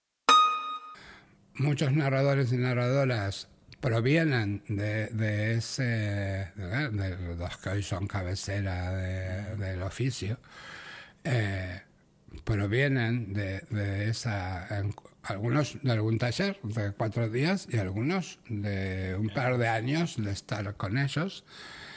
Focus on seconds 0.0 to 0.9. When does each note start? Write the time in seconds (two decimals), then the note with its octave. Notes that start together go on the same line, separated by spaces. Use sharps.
0.29 D#6